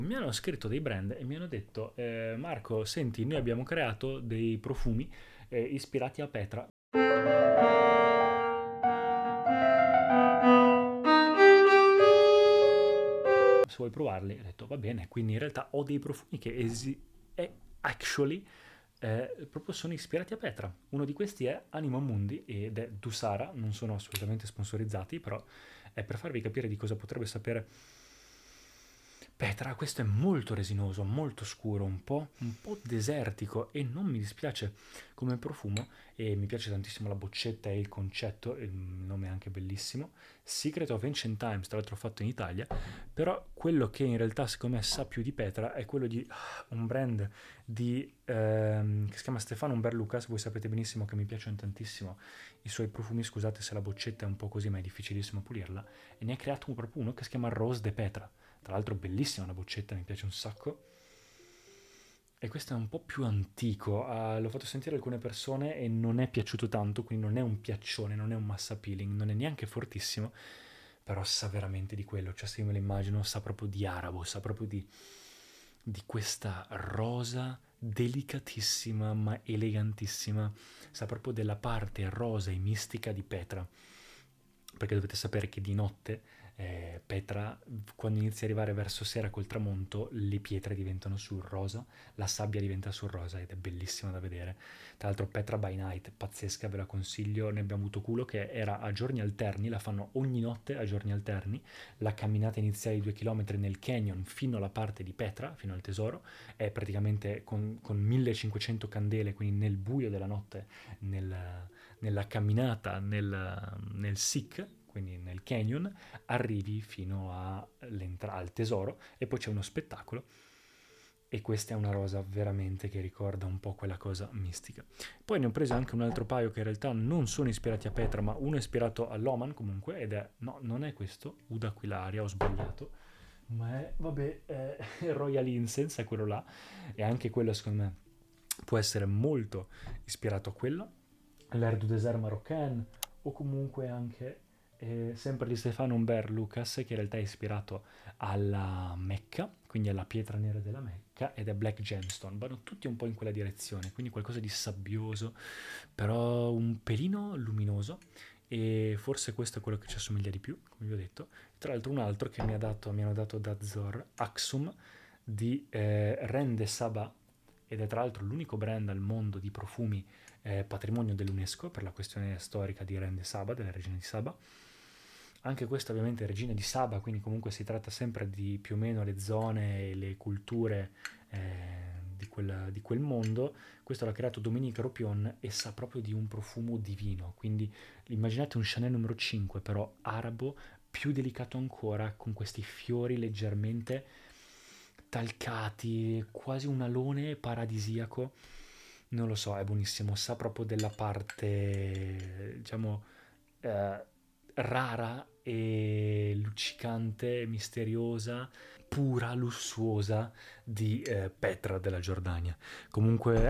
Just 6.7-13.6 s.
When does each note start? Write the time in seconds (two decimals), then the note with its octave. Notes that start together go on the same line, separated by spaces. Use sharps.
6.94 C4 A4
7.10 C#5
7.26 C4 D5
7.42 E5
7.57 A#3 F#5
8.21 G5
8.83 A#3 F#5
9.46 C4 F5
9.62 E5
9.78 F5
9.94 F#5
10.09 B3 G5
10.41 B3
11.05 D#4
11.36 G4
11.67 G4
11.99 G#4 D5
12.62 C#5
13.25 G4 C5
13.40 B4